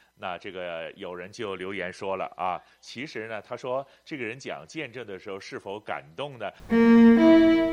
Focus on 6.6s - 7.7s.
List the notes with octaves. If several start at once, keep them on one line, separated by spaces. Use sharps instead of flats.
A#3
E4